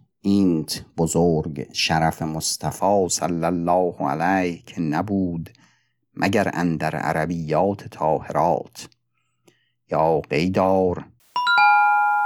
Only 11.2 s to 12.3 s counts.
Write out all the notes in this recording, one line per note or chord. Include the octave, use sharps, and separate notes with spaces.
B5
F6
G#5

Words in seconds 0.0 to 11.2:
اینت بزرگ شرف مصطفی صلی الله علیه که نبود مگر اندر عربیات طاهرات. یا قیدار